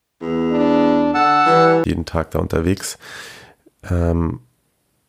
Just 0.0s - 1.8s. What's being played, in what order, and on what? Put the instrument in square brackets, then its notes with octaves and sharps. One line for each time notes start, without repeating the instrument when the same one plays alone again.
[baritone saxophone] E2
[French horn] D4
[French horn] D3 [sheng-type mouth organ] F#5 A5 E6
[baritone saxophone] E3 [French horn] G3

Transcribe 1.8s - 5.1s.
jeden Tag da unterwegs. Ähm,